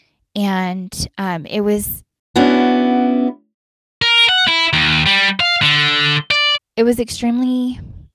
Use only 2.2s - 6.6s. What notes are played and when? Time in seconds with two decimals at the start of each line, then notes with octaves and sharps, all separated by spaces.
2.36 B3 C#4 D4 E4 F#4
4.02 A#4
4.29 F#5
4.48 E4
4.73 D#2
5.06 G3
5.40 F5
5.62 D3
6.31 D5